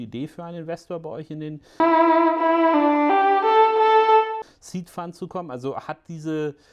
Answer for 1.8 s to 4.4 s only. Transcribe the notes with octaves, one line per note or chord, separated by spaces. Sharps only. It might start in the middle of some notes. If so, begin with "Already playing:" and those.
Already playing: E4
E4
D4
G4
A4
A4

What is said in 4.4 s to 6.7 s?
Seed Fund zu kommen? Also hat diese,